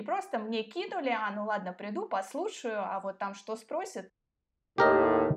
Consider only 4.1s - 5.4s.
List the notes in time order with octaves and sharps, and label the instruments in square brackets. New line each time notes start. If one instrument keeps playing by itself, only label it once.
[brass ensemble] D#2 A2 [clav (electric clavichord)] G4 A#4 D#5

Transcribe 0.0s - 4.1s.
просто мне кинули, а ну ладно, приду, послушаю, а вот там что спросят,